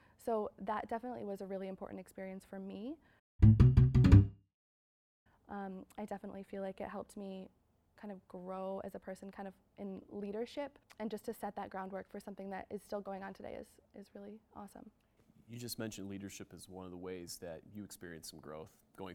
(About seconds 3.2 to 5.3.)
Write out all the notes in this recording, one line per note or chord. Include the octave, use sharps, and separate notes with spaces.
A2
B2
B2
B2
F#2
G2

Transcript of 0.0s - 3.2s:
So that definitely was a really important experience for me